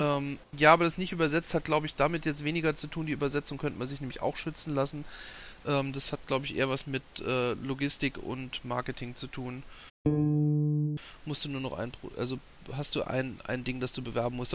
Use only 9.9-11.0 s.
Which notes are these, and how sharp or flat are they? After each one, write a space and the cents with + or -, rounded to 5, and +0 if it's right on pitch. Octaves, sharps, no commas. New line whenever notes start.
D3 +30